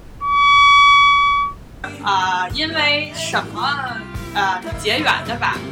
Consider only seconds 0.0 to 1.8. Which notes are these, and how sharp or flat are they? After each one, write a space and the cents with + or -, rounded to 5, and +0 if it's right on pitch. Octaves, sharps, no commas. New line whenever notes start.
C#6 +45